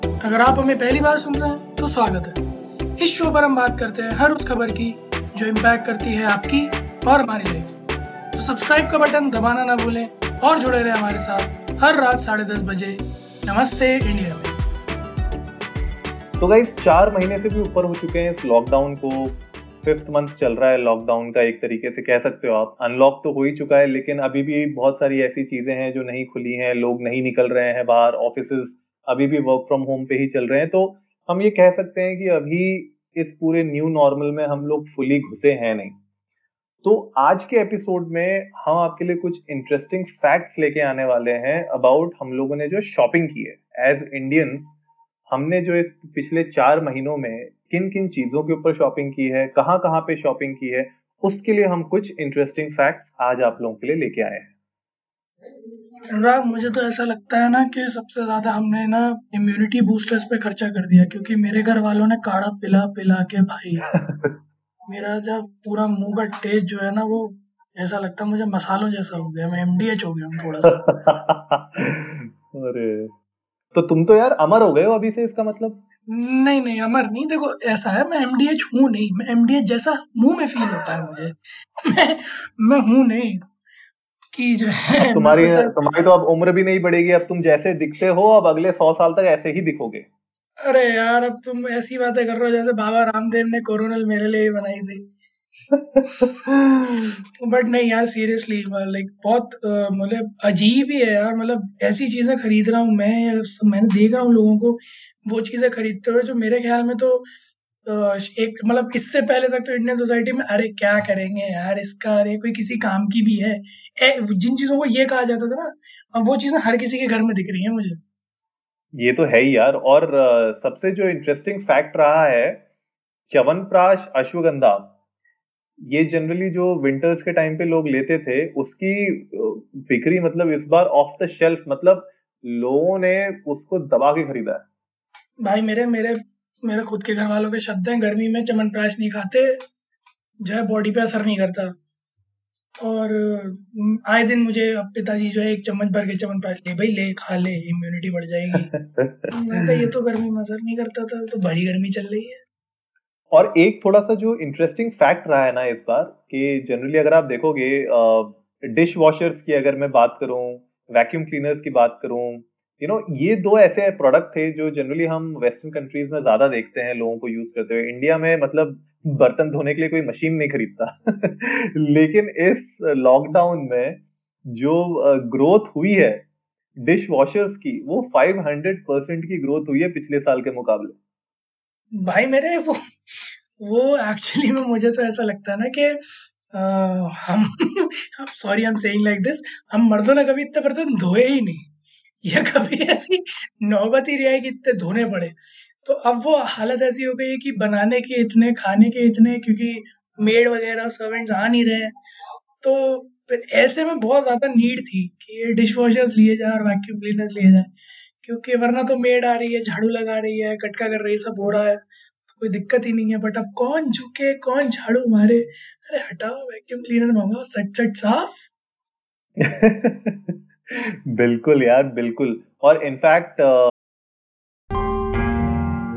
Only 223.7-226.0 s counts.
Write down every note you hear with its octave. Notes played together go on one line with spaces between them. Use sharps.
D#1 F#2 A3 G4 C6
G1 C#2 F#2 A#2 A#3
E2 D3 F#3